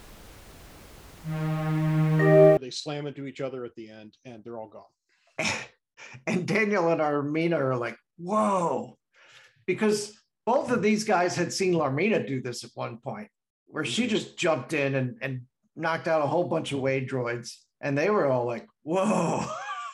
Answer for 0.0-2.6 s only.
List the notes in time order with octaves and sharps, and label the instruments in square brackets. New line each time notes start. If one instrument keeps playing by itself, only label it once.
[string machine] D#3
[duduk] G4 [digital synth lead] D#5